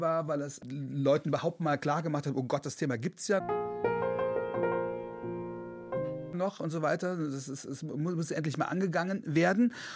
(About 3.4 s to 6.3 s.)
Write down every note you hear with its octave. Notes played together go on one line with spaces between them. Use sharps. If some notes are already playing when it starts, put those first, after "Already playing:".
Already playing: A#2 F3 F4
G#4
A#2 F3 A#4
C5
C5
A#4
A#2 F3 C5
A#4
C5
A#2 F3
C3 D#3 C5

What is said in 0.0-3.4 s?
war, weil es Leuten überhaupt mal klar gemacht hat, oh Gott, das Thema gibt's ja